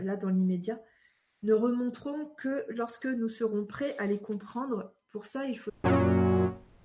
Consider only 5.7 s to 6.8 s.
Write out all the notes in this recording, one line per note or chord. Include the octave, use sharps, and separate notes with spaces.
F#2 A#2 F#3